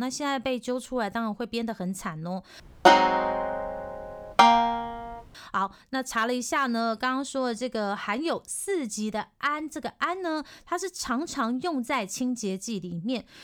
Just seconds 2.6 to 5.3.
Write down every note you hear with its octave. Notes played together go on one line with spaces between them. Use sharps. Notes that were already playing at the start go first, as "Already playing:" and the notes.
F#3 G#3 C4 D#4 F#4
A#3 F5 G5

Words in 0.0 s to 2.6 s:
那现在被揪出来，当然会编得很惨哦。